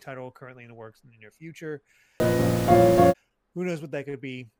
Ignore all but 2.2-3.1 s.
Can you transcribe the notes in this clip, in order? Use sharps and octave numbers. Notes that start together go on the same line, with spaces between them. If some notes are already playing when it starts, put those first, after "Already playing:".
Already playing: A#2 F3 B4 D#5
A#2 F3
A#2 F3 C#5 F5
F3 C#5 F5